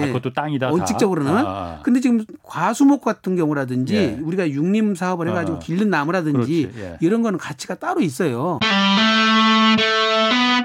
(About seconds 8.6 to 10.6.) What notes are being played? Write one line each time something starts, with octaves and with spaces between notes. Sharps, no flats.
A3
G3
A3
A3
B3